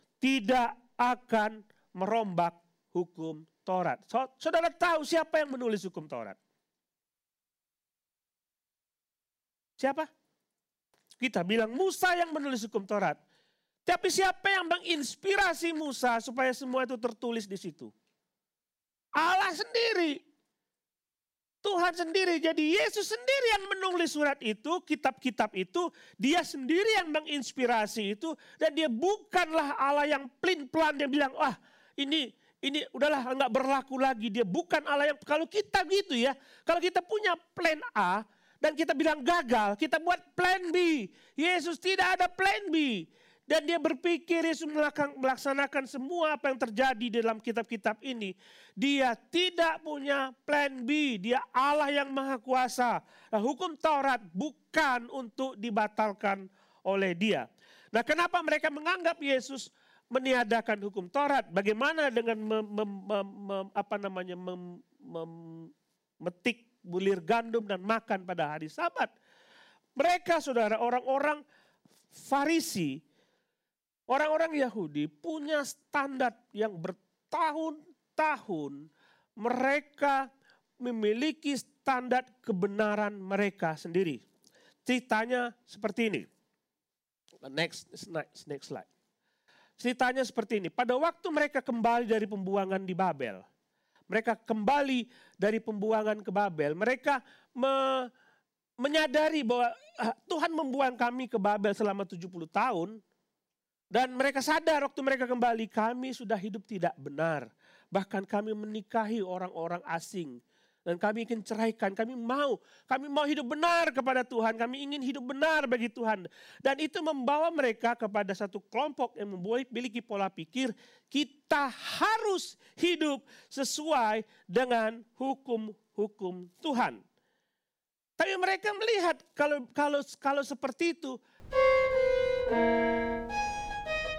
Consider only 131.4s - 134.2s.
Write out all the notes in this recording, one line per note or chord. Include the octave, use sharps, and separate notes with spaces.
C5 C#5
B4 C5
A#3 E4
G#5
D#5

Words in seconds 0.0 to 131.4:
tidak akan merombak hukum Taurat. Saudara tahu siapa yang menulis hukum Taurat? Siapa? Kita bilang Musa yang menulis hukum Taurat. Tapi siapa yang menginspirasi Musa supaya semua itu tertulis di situ? Allah sendiri. Tuhan sendiri. Jadi Yesus sendiri yang menulis surat itu, kitab-kitab itu. Dia sendiri yang menginspirasi itu. Dan dia bukanlah Allah yang plin-plan. Dia bilang, wah ini ini udahlah nggak berlaku lagi. Dia bukan Allah yang, kalau kita gitu ya. Kalau kita punya plan A dan kita bilang gagal, kita buat plan B. Yesus tidak ada plan B. Dan dia berpikir Yesus melaksanakan semua apa yang terjadi dalam kitab-kitab ini. Dia tidak punya plan B. Dia Allah yang maha kuasa. Nah, hukum Taurat bukan untuk dibatalkan oleh dia. Nah kenapa mereka menganggap Yesus meniadakan hukum Taurat? Bagaimana dengan mem, mem, mem, mem, apa namanya mem, memetik bulir gandum dan makan pada hari Sabat? Mereka saudara orang-orang Farisi Orang-orang Yahudi punya standar yang bertahun-tahun mereka memiliki standar kebenaran mereka sendiri. Ceritanya seperti ini. Next, next, next slide. Ceritanya seperti ini. Pada waktu mereka kembali dari pembuangan di Babel, mereka kembali dari pembuangan ke Babel, mereka me, menyadari bahwa ah, Tuhan membuang kami ke Babel selama 70 tahun, dan mereka sadar waktu mereka kembali, kami sudah hidup tidak benar. Bahkan kami menikahi orang-orang asing. Dan kami ingin ceraikan, kami mau. Kami mau hidup benar kepada Tuhan, kami ingin hidup benar bagi Tuhan. Dan itu membawa mereka kepada satu kelompok yang memiliki pola pikir, kita harus hidup sesuai dengan hukum-hukum Tuhan. Tapi mereka melihat kalau kalau kalau seperti itu,